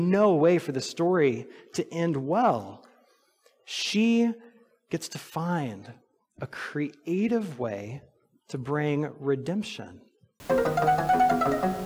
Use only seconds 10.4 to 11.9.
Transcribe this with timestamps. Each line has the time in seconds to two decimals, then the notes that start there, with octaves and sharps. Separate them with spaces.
10.50 E2 C5
10.58 A#4
10.65 D#3 B4
10.77 F5
10.82 D#3 F#5
10.98 E3 G#5
11.09 F#5
11.14 E2
11.20 F#5
11.30 E2 F5
11.41 E5
11.46 C#3
11.52 D#5
11.63 F#3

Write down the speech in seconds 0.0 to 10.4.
no way for the story to end well. She gets to find a creative way to bring redemption,